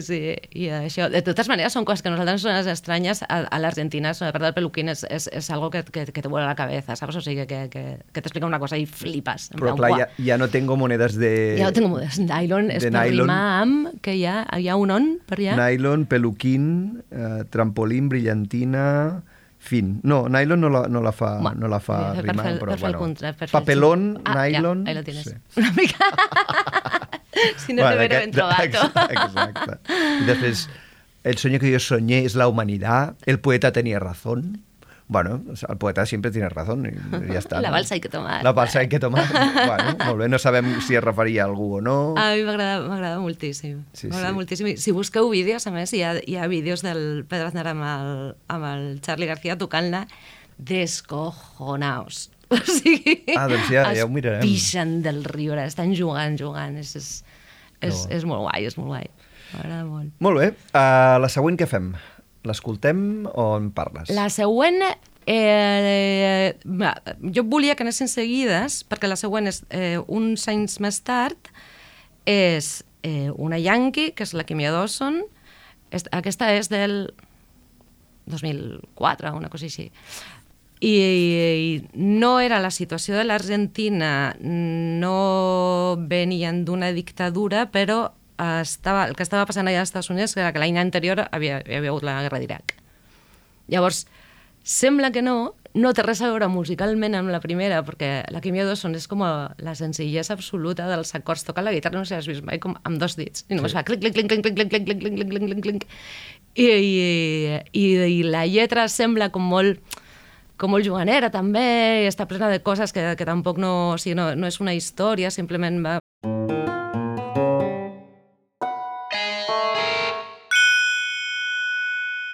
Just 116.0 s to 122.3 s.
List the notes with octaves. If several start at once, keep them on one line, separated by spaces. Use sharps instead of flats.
A2
D#3
F4
A#2
B3
C#3
G3
F#5 B5
D#5 G#5
A3
G#4 A#4
F#6 C#7 D#7 G7